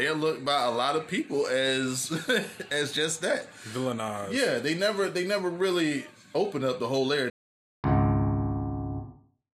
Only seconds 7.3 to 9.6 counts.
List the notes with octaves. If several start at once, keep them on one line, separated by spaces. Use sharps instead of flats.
G#1 C#2